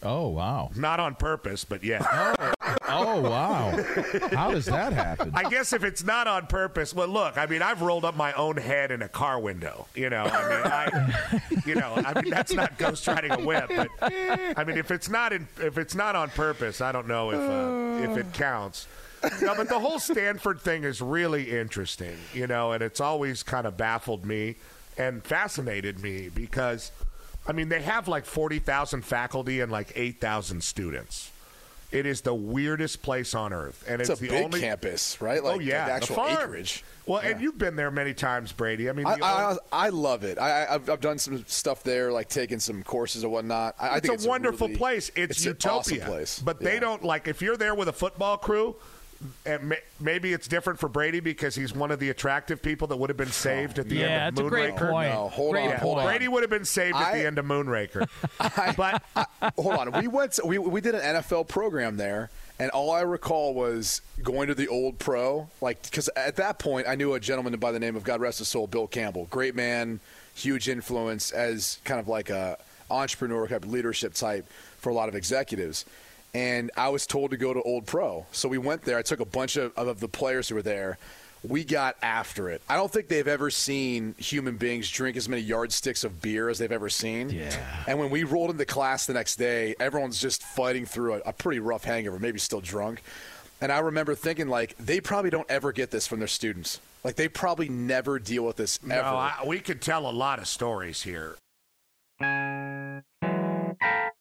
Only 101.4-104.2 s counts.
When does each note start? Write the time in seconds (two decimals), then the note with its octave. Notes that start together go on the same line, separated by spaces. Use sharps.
102.21 C#3 G#5
103.22 E3 F#3 G#3
103.82 A4 F5 G5 A#5 B5